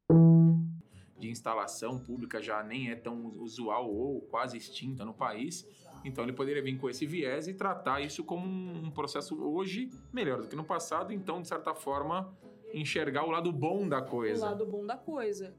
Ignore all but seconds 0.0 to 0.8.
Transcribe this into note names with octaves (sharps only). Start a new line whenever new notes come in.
E3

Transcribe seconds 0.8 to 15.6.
de instalação pública já nem é tão usual ou quase extinta no país, então ele poderia vir com esse viés e tratar isso como um processo hoje melhor do que no passado, então, de certa forma, enxergar o lado bom da coisa. O lado bom da coisa.